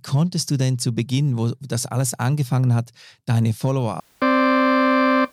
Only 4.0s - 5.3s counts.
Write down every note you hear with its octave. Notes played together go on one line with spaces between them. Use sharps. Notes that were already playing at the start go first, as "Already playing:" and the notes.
C4 D5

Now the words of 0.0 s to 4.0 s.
konntest du denn zu Beginn, wo das alles angefangen hat, deine Follower